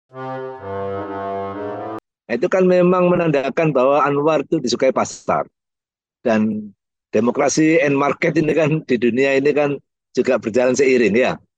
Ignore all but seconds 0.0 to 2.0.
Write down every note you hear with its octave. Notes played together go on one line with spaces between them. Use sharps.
C3
G2
G#2
G2
G#2
A#2
A2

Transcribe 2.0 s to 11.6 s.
Nah, itu kan memang menandakan bahwa Anwar itu disukai pasar. Dan demokrasi and market ini kan di dunia ini kan juga berjalan seiring ya,